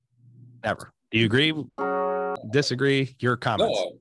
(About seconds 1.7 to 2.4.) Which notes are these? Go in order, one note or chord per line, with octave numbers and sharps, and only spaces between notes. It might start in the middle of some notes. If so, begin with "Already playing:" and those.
F#3 C#4 G#4